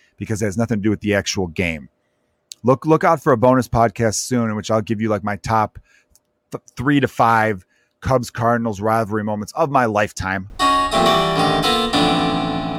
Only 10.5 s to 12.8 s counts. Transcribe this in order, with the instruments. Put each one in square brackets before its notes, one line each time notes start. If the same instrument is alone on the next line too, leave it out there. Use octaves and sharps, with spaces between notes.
[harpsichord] C#4 D#4 F#4
F2 A#2 G3 A3 D#6
E3 G3 F#4 D5
A1 D3 D#3 G4
A#3 B3 F4 A4 B4
A1 F2 D3 B3 D4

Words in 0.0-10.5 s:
because it has nothing to do with the actual game. Look look out for a bonus podcast soon in which I'll give you like my top th- 3 to 5 Cubs Cardinals rivalry moments of my lifetime.